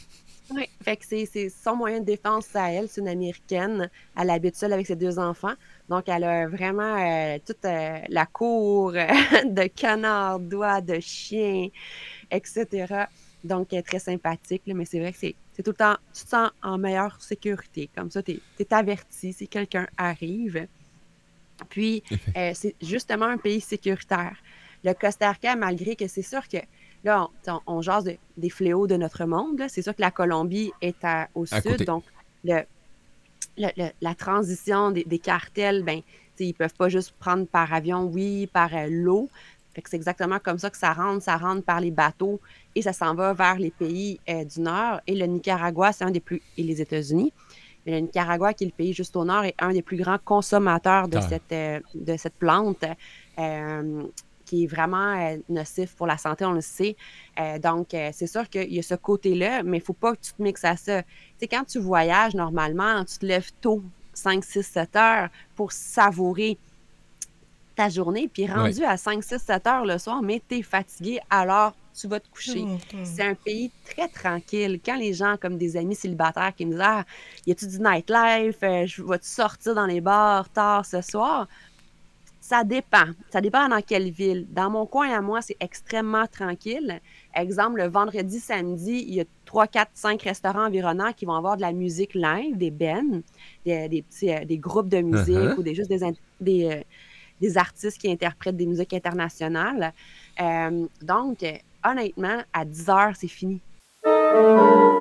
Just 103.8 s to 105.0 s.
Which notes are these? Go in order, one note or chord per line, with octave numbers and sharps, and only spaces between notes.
D#4 A4 D#5
A3
F#2 C#3 G3 D4 A#4 B5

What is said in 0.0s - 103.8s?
Oui, fait que c'est, c'est son moyen de défense à elle. C'est une américaine. Elle habite seule avec ses deux enfants. Donc, elle a vraiment euh, toute euh, la cour de canards, d'oies, de chiens, etc. Donc, elle est très sympathique. là, mais c'est vrai que c'est, c'est tout le temps, tu te sens en meilleure sécurité. Comme ça, tu es, averti si quelqu'un arrive. Puis, euh, c'est justement un pays sécuritaire. Le Costa Rica, malgré que c'est sûr que là, on, on, on jase de- des fléaux de notre monde. C'est sûr que la Colombie est à- au À sud, côté. donc le, le- le- la transition des, des cartels, ben, ils peuvent pas juste prendre par avion, oui, par euh, l'eau. Fait que c'est exactement comme ça que ça rentre. Ça rentre par les bateaux et ça s'en va vers les pays euh, du Nord. Et le Nicaragua, c'est un des plus... et les États-Unis. Le Nicaragua, qui est le pays juste au Nord, est un des plus grands consommateurs de, Ah. cette, euh, de cette plante. euh, qui est vraiment euh, nocif pour la santé, on le sait. Euh, donc, euh, c'est sûr qu'il y a ce côté-là, mais il faut pas que tu te mixes à ça. Tu sais, quand tu voyages, normalement, tu te lèves tôt 5, 6, 7 heures pour savourer ta journée. Puis rendu à 5, 6, 7 heures le soir, mais tu es fatigué, alors tu vas te coucher. C'est un pays très tranquille. Quand les gens, comme des amis célibataires qui me disent Ah, y a-tu du nightlife? Euh, je vais-tu sortir dans les bars tard ce soir? Ça dépend. Ça dépend dans quelle ville. Dans mon coin à moi, c'est extrêmement tranquille. Exemple, le vendredi, samedi, il y a 3, 4, 5 restaurants environnants qui vont avoir de la musique live, des bands, des, des petits, euh, des groupes de musique Uh-huh. ou des, juste des, des, euh, des artistes qui interprètent des musiques internationales. Euh, donc, honnêtement, à 10 heures, c'est fini.